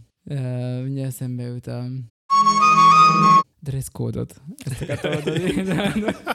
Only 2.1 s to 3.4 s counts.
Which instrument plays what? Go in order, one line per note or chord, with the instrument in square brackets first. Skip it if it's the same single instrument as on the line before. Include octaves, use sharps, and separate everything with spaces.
[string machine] E3 G#3 [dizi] C#6
[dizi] C#6
D#6
C#6
[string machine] D#3 F#3 [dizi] D#6
[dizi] C#6